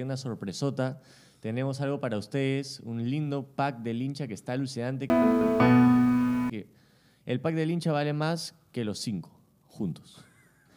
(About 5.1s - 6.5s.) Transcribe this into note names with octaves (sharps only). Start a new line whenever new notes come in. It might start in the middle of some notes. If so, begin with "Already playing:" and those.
Already playing: B3 E4
A3
A3
B2 B3